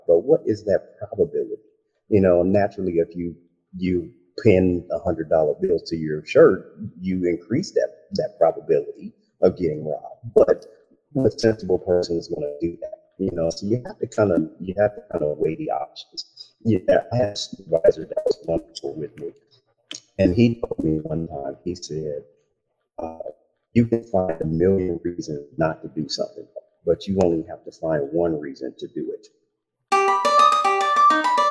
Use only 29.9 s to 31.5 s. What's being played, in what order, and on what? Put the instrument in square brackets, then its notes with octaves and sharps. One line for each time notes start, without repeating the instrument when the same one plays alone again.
[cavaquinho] G4
B5
D5
D#6
D#6
G4
D5
D6
D#4
B5
D5